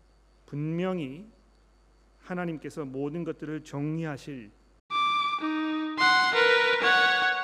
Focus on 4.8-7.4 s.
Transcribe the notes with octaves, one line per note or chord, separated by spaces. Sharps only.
D6
D#4
F#5 C6
A#4 B4
C#5 F#5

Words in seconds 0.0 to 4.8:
분명히 하나님께서 모든 것들을 정리하실